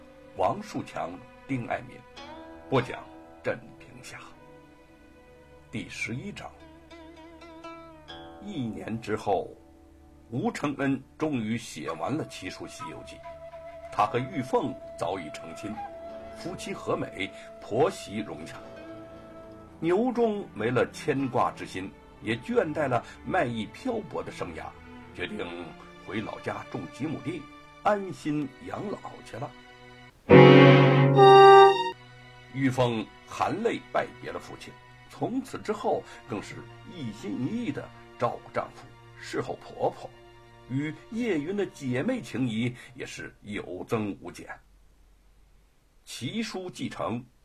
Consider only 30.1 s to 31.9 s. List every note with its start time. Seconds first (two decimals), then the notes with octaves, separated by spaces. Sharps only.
30.31 C#3 F#3 C4 C#4 D#4 B4
31.18 G4 A#5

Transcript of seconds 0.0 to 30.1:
王树强、丁爱民，播讲镇平侠。第十一章。一年之后，吴承恩终于写完了奇书《西游记》，他和玉凤早已成亲，夫妻和美，婆媳融洽。牛中没了牵挂之心，也倦怠了卖艺漂泊的生涯。决定回老家种几亩地，安心养老去了。